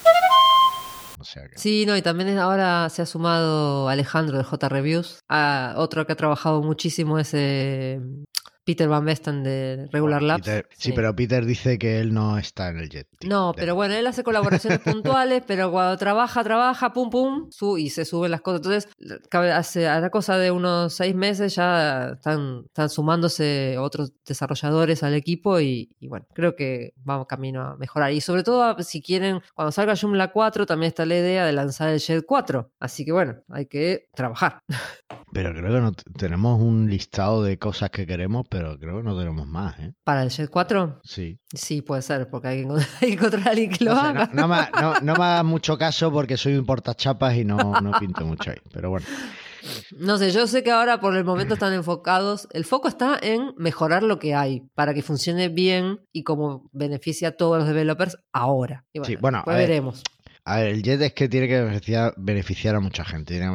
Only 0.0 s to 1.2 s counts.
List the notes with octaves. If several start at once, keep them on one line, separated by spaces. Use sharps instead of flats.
E5
F5
F#5
C6